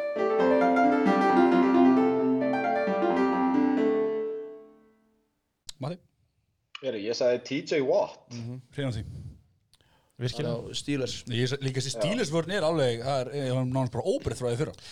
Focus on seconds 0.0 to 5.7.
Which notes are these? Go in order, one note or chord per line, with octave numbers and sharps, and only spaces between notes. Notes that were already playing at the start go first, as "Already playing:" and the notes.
Already playing: D5
A3 G4
A4
F2 C5
D5
F2 F5
F5
D3
A4
G3 G4
G4
F2
F4
F2 F4
G4
C3 F4
G4
C3 A4
C3
A3 D5
G5
A3 F5
D5
G3 G4
F4
F2
G4
F2
D3
A3